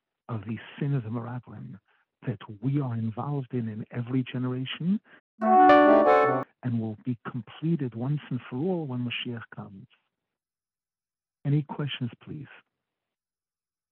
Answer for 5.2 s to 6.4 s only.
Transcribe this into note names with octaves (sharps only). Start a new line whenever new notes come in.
A3 F#4 A4 B4
D4
D5
A3 D#4 G4
C#4 A4 C5 F#5 G#5
C3 D4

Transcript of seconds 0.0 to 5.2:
of the sin of the maraglim that we are involved in in every generation